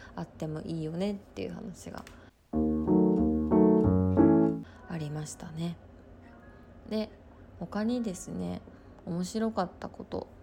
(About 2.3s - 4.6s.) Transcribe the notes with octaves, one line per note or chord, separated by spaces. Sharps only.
D#2
D#3 F#3 A3
D#2
D#3 F#3 A3
F#2
E3 A3 C#4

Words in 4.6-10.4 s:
ありましたね。で他にですね面白かったこと